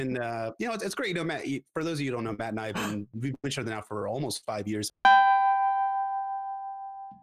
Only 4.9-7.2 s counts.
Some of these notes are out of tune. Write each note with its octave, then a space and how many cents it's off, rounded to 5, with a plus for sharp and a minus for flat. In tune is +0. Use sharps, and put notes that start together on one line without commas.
G5 +0 B5 +30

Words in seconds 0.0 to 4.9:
And uh, you know, it's, it's, great. You know, Matt. For those of you who don't know, Matt and I have been we've been each other now for almost five years.